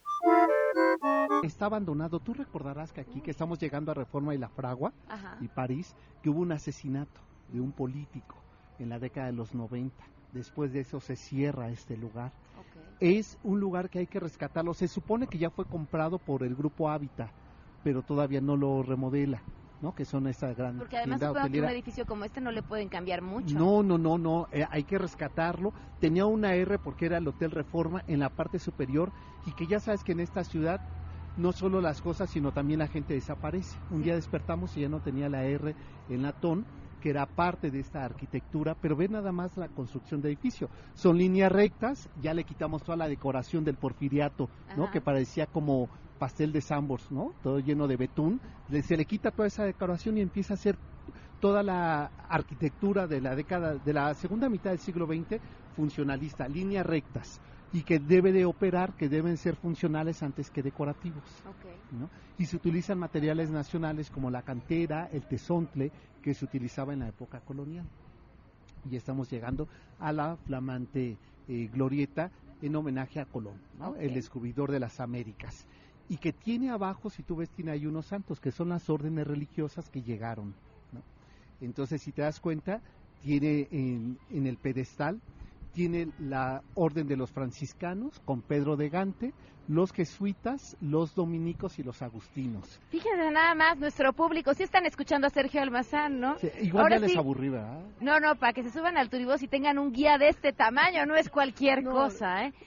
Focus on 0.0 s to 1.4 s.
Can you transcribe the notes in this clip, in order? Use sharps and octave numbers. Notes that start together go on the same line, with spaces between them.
D6
E4 F4 A4 F5
A4 C5 D5
E4 F#4 C5 F#6
C#4 D#5 A5 C#6
D4 G#4 C#6 D6